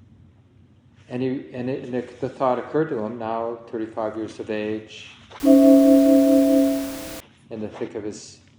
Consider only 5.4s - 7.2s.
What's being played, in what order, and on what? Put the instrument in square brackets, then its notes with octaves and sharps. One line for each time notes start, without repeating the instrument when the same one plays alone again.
[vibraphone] C#4 D#4 C5 E5